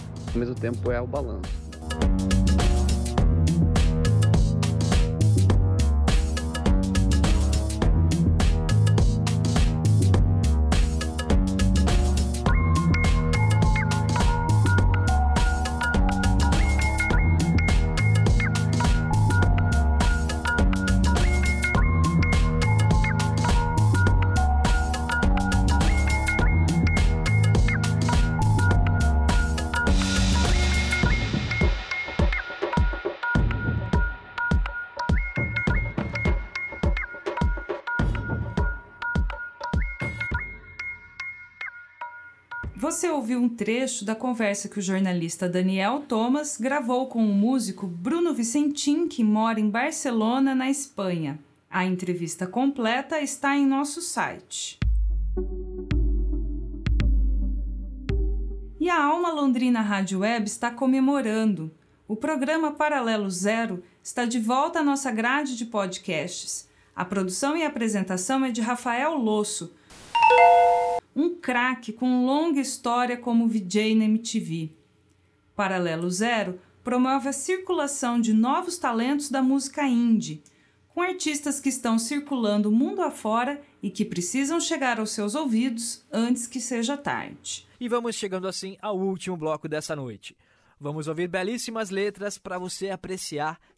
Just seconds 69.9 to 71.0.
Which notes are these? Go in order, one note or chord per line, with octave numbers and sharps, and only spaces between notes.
A#5
A5
B4
F5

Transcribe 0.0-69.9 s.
Ao mesmo tempo é o balanço. Você ouviu um trecho da conversa que o jornalista Daniel Thomas gravou com o músico Bruno Vicentim, que mora em Barcelona, na Espanha. A entrevista completa está em nosso site. E a Alma Londrina Rádio Web está comemorando. O programa Paralelo Zero está de volta à nossa grade de podcasts. A produção e apresentação é de Rafael Losso